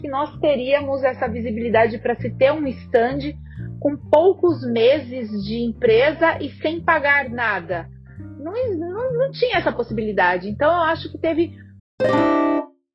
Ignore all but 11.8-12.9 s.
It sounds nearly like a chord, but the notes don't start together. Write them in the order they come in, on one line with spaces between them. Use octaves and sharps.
C5 D#5 G4 D4 E4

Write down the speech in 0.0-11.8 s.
que nós teríamos essa visibilidade para se ter um stand com poucos meses de empresa e sem pagar nada? Não, não, não tinha essa possibilidade. Então eu acho que teve